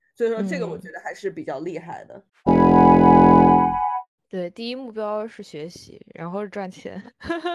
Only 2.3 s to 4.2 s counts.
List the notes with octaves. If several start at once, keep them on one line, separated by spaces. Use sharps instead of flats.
F1 F#5 G#5 B5